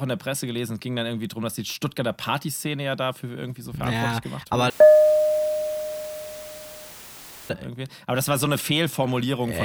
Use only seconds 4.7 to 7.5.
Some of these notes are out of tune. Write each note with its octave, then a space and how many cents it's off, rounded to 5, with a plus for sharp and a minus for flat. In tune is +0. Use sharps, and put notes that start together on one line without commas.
D#5 -30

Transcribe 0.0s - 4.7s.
in der Presse gelesen, es ging dann irgendwie darum, dass die Stuttgarter Partyszene ja dafür irgendwie so verantwortlich Ja, gemacht aber-